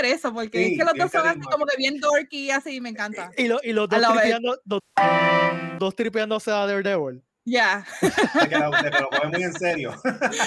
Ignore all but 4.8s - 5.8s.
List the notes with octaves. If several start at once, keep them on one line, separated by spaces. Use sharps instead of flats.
E3 F3 C4 D5 G5 B5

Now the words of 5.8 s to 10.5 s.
dos tripeándose a Daredevil. Ya, lo, coge muy en serio.